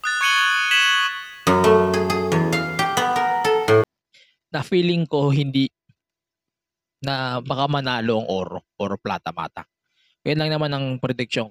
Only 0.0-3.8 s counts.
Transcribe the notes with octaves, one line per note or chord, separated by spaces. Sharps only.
D#6 F#6 A6
C#6 G#6 C#7 D#7 F#7 G7
G#6 B6 E7 F#7
F#2
A3
G#4
G#4
E2
F5
G4
B3
A#4
A4
A2